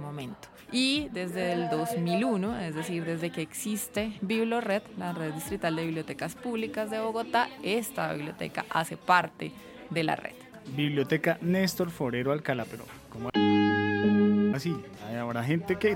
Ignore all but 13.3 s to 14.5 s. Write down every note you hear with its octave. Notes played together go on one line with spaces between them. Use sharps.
G#2 G#4
G#2
G#3